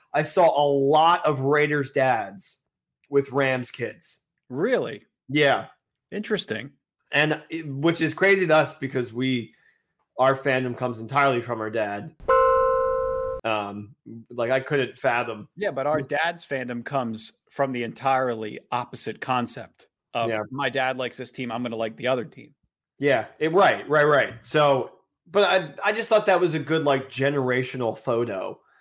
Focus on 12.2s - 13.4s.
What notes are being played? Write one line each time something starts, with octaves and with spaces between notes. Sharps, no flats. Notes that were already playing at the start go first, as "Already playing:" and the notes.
A#4 C5 C6 E6 F#6